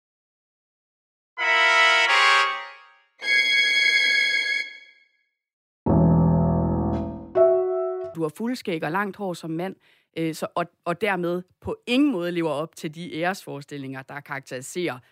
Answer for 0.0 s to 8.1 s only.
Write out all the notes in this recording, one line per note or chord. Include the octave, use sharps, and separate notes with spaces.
E4 F4 A#4 E5 F#5 B5
C4 G4 G#4 A#4 C5 C#5
G#6 C7 C#7
E1 A1
F#4 E5